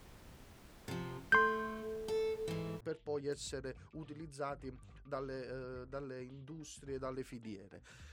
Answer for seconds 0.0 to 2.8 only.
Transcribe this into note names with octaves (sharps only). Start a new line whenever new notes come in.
C3 F3
A3 C6 G6
A4
G#2 E3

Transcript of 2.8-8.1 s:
per poi essere utilizzati dalle, eh, dalle industrie, dalle filiere.